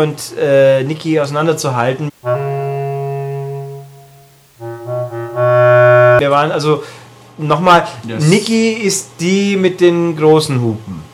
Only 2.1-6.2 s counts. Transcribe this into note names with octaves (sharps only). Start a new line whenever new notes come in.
B2
C#3
A#2
B2
A#2
B2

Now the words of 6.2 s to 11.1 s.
Wir waren also nochmal, Yes. Nikki ist die mit den großen Hupen.